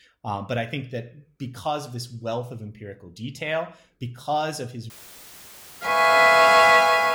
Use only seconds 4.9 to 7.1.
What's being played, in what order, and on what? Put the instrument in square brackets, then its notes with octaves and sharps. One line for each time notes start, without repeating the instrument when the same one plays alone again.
[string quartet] B4 E5 F5 G#5 C#6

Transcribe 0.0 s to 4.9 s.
Um, but I think that because of this wealth of empirical detail, because of his